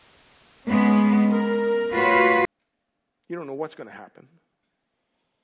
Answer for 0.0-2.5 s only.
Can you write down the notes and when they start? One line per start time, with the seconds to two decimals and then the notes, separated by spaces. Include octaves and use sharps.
0.66 G#3 B3 C#4
1.30 A#4
1.92 A3 F4 F#4 B4 C#5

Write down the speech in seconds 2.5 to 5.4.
You don't know what's going to happen.